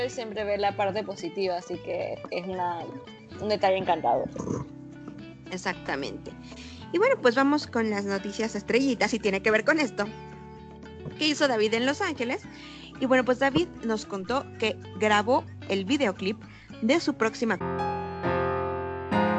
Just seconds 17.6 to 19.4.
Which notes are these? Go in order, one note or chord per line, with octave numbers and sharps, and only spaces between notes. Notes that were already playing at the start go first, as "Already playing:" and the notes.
Already playing: F2 C3 F3 A#5
G#5
F2 C3 F3
G#2 F3 G#3 A#5